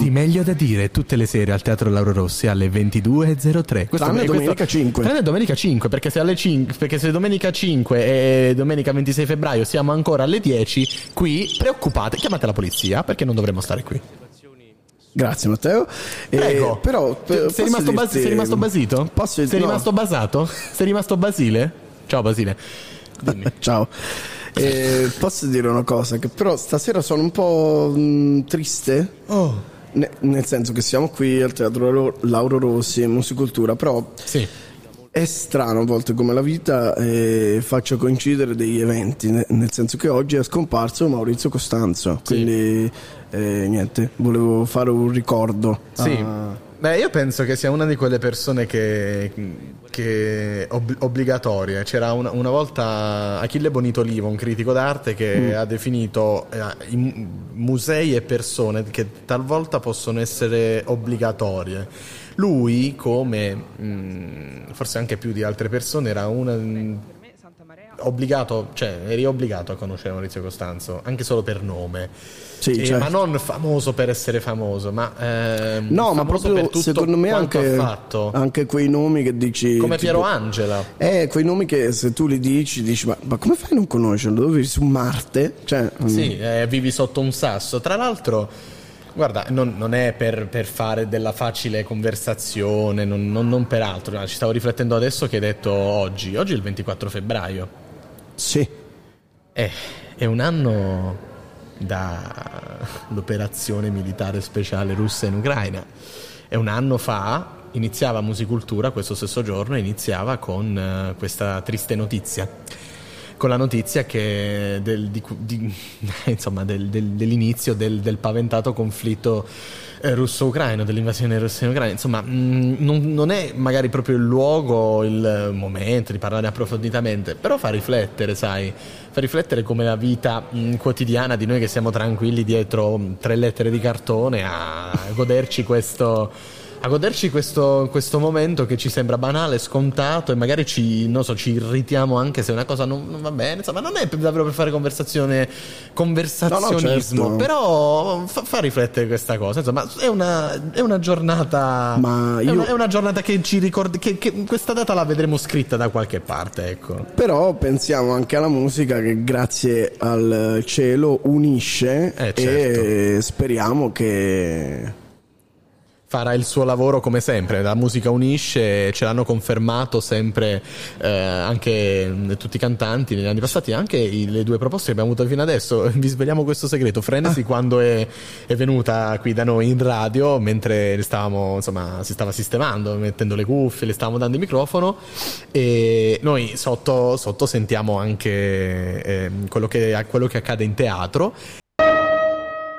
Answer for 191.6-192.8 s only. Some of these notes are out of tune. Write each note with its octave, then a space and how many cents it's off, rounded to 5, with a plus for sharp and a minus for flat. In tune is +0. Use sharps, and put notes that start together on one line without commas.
D#5 +30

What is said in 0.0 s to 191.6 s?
Di meglio da dire tutte le sere al Teatro Lauro Rossi alle 22.03. Questo- Tranne domenica 5. Tranne domenica 5, perché se, alle 5, perché se domenica 5 e domenica 26 febbraio siamo ancora alle 10, qui preoccupate, chiamate la polizia perché non dovremmo stare qui. Grazie Matteo. Eh, Prego. però sei, p- posso rimasto dirti- sei rimasto basito? Posso sei no. rimasto basato? Sei rimasto Basile? Ciao Basile. Ciao. Eh, posso dire una cosa? Che però stasera sono un po' mh, triste. Ne- nel senso che siamo qui al Teatro Lauro- Rossi, Musicultura, però è strano a volte come la vita eh, faccia coincidere degli eventi, ne- nel senso che oggi è scomparso Maurizio Costanzo, quindi eh, niente, volevo fare un ricordo. Sì. a- Beh, io penso che sia una di quelle persone che, che ob- obbligatorie. C'era una, una volta Achille Bonitolivo, un critico d'arte, che Mm. ha definito eh, i mu- musei e persone che talvolta possono essere obbligatorie. Lui, come mh, forse anche più di altre persone, era una. obbligato, cioè eri obbligato a conoscere Maurizio Costanzo, anche solo per nome. Sì, Eh, certo. Ma non famoso per essere famoso, ma ehm, No, ma proprio per tutto secondo me anche, ha fatto. anche quei nomi che dici. Come tipo- Piero Angela. Eh, quei nomi che se tu li dici, dici, ma, ma come fai a non conoscerlo? Dove vivi su Marte? Cioè, Sì, eh, vivi sotto un sasso. Tra l'altro, guarda, non, non è per, per fare della facile conversazione, non, non- non per altro. no, Ci stavo riflettendo adesso che hai detto oggi. Oggi è il 24 febbraio. Sì. Eh, è un anno dall'operazione militare speciale russa in Ucraina. E un anno fa iniziava Musicultura, questo stesso giorno, iniziava con eh, questa triste notizia. Con la notizia che del- di di- insomma, del- del- dell'inizio del, paventato conflitto eh, russo-ucraino, dell'invasione russa in Ucraina. Insomma, mh, non, non è magari proprio il luogo, il momento di parlare approfonditamente, però fa riflettere, sai, fa riflettere come la vita mh, quotidiana di noi che siamo tranquilli dietro mh, tre lettere di cartone a goderci questo a goderci questo, questo momento che ci sembra banale, scontato e magari ci, non so, ci irritiamo anche se una cosa non, non va bene, insomma non è davvero per fare conversazione, conversazionismo, No, no, certo. però fa, fa riflettere questa cosa, insomma è una, è una giornata, Ma è, io- una, è una giornata che ci ricorda, che, che questa data la vedremo scritta da qualche parte, ecco. Però pensiamo anche alla musica che grazie al cielo unisce Eh, e certo. speriamo che farà il suo lavoro come sempre. La musica unisce, ce l'hanno confermato sempre eh, anche mh, tutti i cantanti negli anni passati, anche i- le due proposte che abbiamo avuto fino adesso. Vi sveliamo questo segreto: Frenesi, quando è, è venuta qui da noi in radio, mentre stavamo, insomma, si stava sistemando, mettendo le cuffie, le stavamo dando il microfono, e noi sotto, sotto sentiamo anche ehm, quello, che, quello che accade in teatro